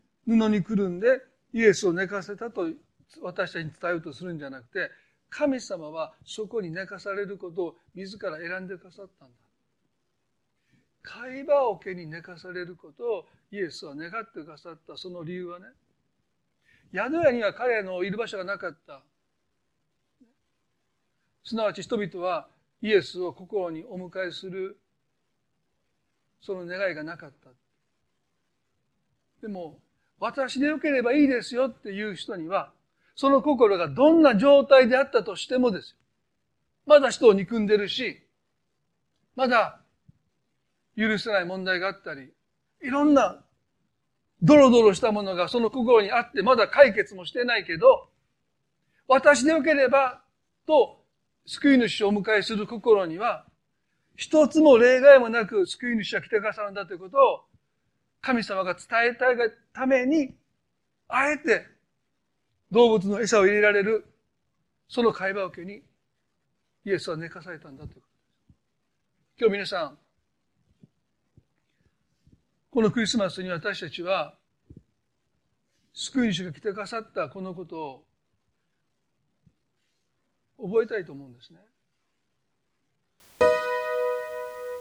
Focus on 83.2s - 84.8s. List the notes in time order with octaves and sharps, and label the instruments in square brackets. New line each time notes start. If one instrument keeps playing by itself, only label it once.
[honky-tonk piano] B4 D#5